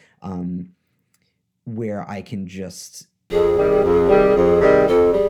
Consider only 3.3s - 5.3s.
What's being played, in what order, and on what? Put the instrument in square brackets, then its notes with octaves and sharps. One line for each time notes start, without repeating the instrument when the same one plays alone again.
[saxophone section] F2 [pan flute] G#4
[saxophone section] C3 D#3 G3
F2
C3 D#3 G3
F2
C3 D#3 G3
[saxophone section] F2 [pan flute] A4
[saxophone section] G3 [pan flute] G#4